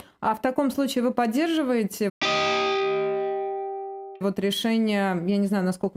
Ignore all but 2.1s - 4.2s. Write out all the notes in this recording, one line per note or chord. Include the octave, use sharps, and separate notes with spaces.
G4 D#5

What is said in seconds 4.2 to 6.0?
вот решение, я не знаю, насколько